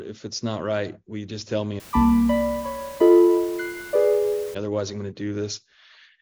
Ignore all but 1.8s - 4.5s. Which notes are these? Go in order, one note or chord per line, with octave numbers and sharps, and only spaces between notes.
C2 A#3 A5 B5 D6
D5 B5
C#5 B5
F4 A4 D#5 B5
F#6 C7
G#4 B4 D5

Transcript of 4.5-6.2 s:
Otherwise, I'm going to do this.